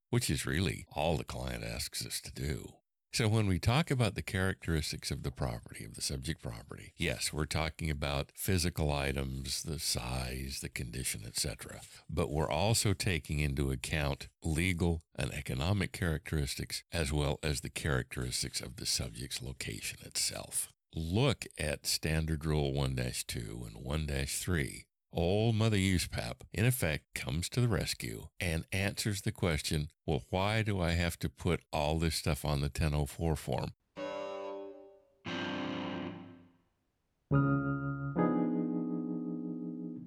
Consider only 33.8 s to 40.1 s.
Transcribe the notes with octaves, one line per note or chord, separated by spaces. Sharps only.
G2 C#5
G2 F3 C4 D4
C#2 C#3 D#6 F6
F3 B3 D4 D#4 G#4